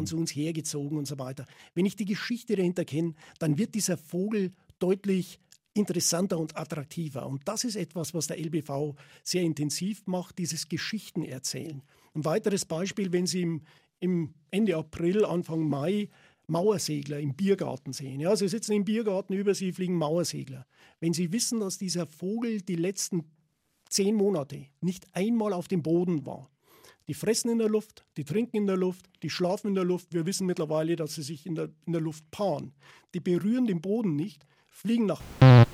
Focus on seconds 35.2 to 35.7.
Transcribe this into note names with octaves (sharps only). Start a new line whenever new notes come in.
C3
B2
A#2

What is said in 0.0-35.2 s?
mhm. zu uns hergezogen und so weiter. Wenn ich die Geschichte dahinter kenne, dann wird dieser Vogel deutlich interessanter und attraktiver. Und das ist etwas, was der LBV sehr intensiv macht, dieses Geschichten erzählen. Ein weiteres Beispiel, wenn Sie im, im Ende April, Anfang Mai Mauersegler im Biergarten sehen. Ja, Sie sitzen im Biergarten, über Sie fliegen Mauersegler. Wenn Sie wissen, dass dieser Vogel die letzten zehn Monate nicht einmal auf dem Boden war, die fressen in der Luft, die trinken in der Luft, die schlafen in der Luft. Wir wissen mittlerweile, dass sie sich in der, in der Luft paaren. Die berühren den Boden nicht, fliegen nach